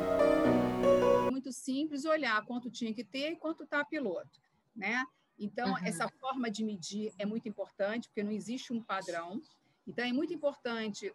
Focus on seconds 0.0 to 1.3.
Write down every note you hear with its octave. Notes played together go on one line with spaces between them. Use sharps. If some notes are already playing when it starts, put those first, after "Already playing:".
Already playing: F#2 D#3 F#3 D#5 E5
D5
B2 F#3 B3
C#5
B4